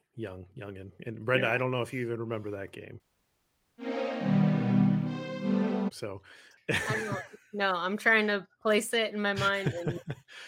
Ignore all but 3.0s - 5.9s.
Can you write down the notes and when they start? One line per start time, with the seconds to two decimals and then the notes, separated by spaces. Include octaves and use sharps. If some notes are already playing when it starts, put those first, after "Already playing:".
3.77 A#3 C4 C#4 D#4
4.18 B2 D#3 G3 B3
5.03 C5
5.40 G3 A3 B3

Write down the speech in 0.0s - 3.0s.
Young, young, and, and Brenda. Yeah. I don't know if you even remember that game.